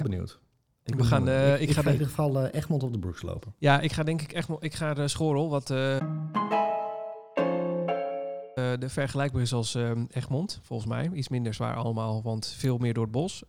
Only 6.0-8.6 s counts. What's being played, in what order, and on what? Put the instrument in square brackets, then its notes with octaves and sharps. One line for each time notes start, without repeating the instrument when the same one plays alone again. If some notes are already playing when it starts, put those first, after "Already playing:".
[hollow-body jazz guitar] D#3
C2 G#3 C6
A4 D#5 E5 G#5 B5
F3 C#4 D#4 A4 C5 C#5
A4 C#5 F5 G5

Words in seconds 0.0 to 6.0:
benieuwd. Ik We gaan, eh, ik, ik ik ga in de- ieder geval eh, Egmond op de Brooks lopen. Ja, ik ga denk ik echt, ik ga de Schorel, wat eh,